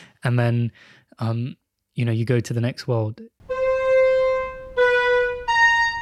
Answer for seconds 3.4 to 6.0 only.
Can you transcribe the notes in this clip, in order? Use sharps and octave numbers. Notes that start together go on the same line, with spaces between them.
C5
B4
A#5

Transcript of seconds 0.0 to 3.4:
And then um you know you go to the next world.